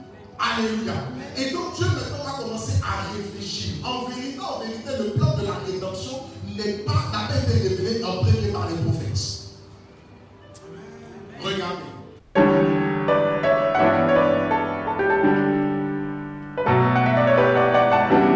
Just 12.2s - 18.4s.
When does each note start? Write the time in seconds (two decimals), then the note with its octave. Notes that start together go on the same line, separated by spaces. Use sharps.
12.35 E2 D3 G3 A4 C#5
13.08 B4 D5
13.43 C#5 E5
13.75 F#5
13.79 G2 E3 B3 D4 C#5 E5
14.09 C#5
14.15 B4 D5
14.51 A4
14.87 A4
14.99 G4
15.10 A4
15.23 D3 G3 D4
16.57 B4
16.66 B2 F#3 A3 A4
16.96 F#5
17.06 E5
17.17 D5
17.27 C#5
17.37 G4 B4
17.55 D5 F#5
17.74 D5 F#5
17.91 F#5 A5
18.10 C#3 E3 G3 B3 D4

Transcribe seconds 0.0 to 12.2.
Alléluia. Et donc Dieu maintenant va commencer à réfléchir. En vérité, en vérité, le plan de la rédemption n'est pas peine de révélé en premier par les prophètes. Regardez.